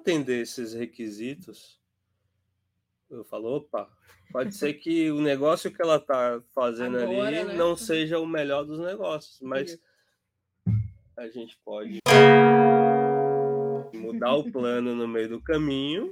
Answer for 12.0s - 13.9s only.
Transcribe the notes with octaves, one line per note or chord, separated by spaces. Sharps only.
C#3 A#3 B3